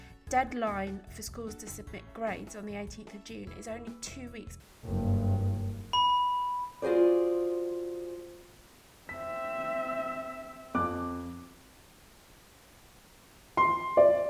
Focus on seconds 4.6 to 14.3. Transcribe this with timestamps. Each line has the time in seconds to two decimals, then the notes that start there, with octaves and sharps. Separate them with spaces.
4.85 F#1 G2
5.93 B5
6.82 F4 F#4 G#4 C5 D5
9.09 C4 E5 B6
10.74 F2 D6 F#6
13.57 C6
13.97 D5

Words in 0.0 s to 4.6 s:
deadline for schools to submit grades on the 18th of June is only two weeks